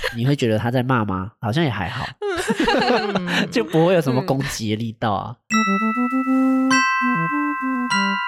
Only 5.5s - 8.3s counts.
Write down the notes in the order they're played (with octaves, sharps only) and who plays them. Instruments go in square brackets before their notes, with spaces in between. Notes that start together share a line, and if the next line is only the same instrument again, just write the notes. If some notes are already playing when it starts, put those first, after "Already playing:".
[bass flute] A3 [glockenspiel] E6 B6 E7
[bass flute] G3
A3
B3
C4
C4
[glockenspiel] C6 G6 B6 E7
[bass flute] B3
E3
D4
C4
B3
[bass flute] G3 [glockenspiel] B5 F6 B6 F7